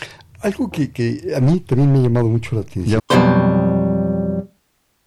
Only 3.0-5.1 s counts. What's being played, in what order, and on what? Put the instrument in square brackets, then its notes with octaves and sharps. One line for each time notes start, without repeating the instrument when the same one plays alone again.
[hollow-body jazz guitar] F2 B2 F#3 G3 C5 C6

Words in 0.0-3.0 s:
Algo que, que a mí también me ha llamado mucho la Y atención.